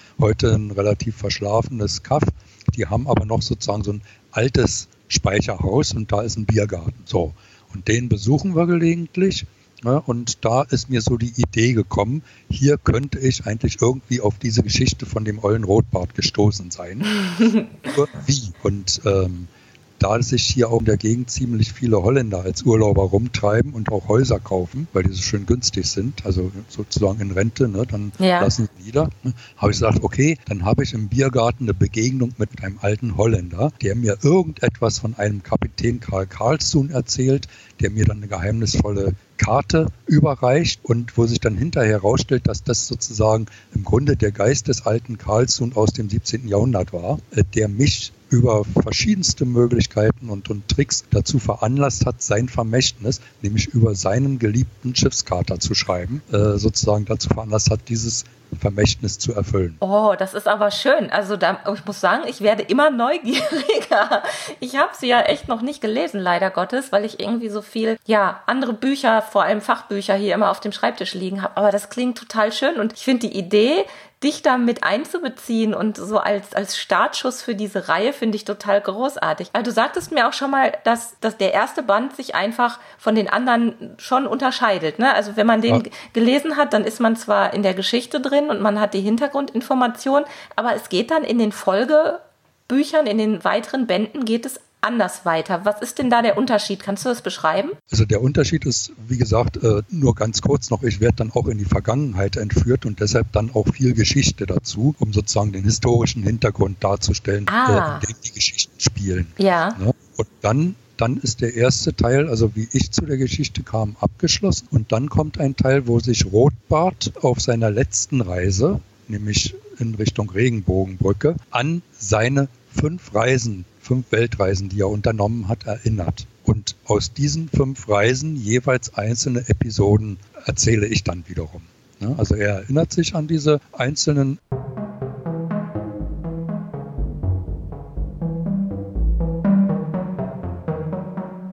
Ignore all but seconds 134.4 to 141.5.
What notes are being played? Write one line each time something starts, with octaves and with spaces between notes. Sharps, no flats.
C3
G#3
C3
E3
G#3
G#2
G#1
E3
G#3
C#3
G1
F#2
G1
C#3
G1
E3
G3
G2
A1
E3
G3
D#3
F#3
C3
F2
D#3
F#3
F#3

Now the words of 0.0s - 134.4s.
heute ein relativ verschlafenes Kaff. Die haben aber noch sozusagen so ein altes Speicherhaus und da ist ein Biergarten. So, und den besuchen wir gelegentlich. Ja, und da ist mir so die Idee gekommen, hier könnte ich eigentlich irgendwie auf diese Geschichte von dem Ollen Rotbart gestoßen sein. Wie? Und ähm, da sich hier auch in der Gegend ziemlich viele Holländer als Urlauber rumtreiben und auch Häuser kaufen, weil die so schön günstig sind, also sozusagen in Rente, ne, dann ja. lassen sie nieder, ne, habe ich gesagt, okay, dann habe ich im Biergarten eine Begegnung mit einem alten Holländer, der mir irgendetwas von einem Kapitän Karl Karlsson erzählt, der mir dann eine geheimnisvolle Karte überreicht und wo sich dann hinterher herausstellt, dass das sozusagen im Grunde der Geist des alten Karlsson aus dem 17. Jahrhundert war, äh, der mich über verschiedenste Möglichkeiten und, und Tricks dazu veranlasst hat, sein Vermächtnis, nämlich über seinen geliebten Schiffskater zu schreiben, äh, sozusagen dazu veranlasst hat, dieses Vermächtnis zu erfüllen. Oh, das ist aber schön. Also da, ich muss sagen, ich werde immer neugieriger. Ich habe sie ja echt noch nicht gelesen, leider Gottes, weil ich irgendwie so viel, ja, andere Bücher, vor allem Fachbücher hier immer auf dem Schreibtisch liegen habe. Aber das klingt total schön und ich finde die Idee, dich da mit einzubeziehen und so als, als Startschuss für diese Reihe finde ich total großartig. Also du sagtest mir auch schon mal, dass, dass der erste Band sich einfach von den anderen schon unterscheidet. Ne? Also wenn man den ja. gelesen hat, dann ist man zwar in der Geschichte drin und man hat die Hintergrundinformation, aber es geht dann in den Folgebüchern, in den weiteren Bänden geht es anders weiter. Was ist denn da der Unterschied? Kannst du das beschreiben? Also der Unterschied ist, wie gesagt, äh, nur ganz kurz noch, ich werde dann auch in die Vergangenheit entführt und deshalb dann auch viel Geschichte dazu, um sozusagen den historischen Hintergrund darzustellen, ah. in dem die Geschichten spielen. Ja. Ne? Und dann dann ist der erste Teil, also wie ich zu der Geschichte kam, abgeschlossen. Und dann kommt ein Teil, wo sich Rotbart auf seiner letzten Reise, nämlich in Richtung Regenbogenbrücke, an seine fünf Reisen fünf Weltreisen, die er unternommen hat, erinnert. Und aus diesen fünf Reisen jeweils einzelne Episoden erzähle ich dann wiederum. Also er erinnert sich an diese einzelnen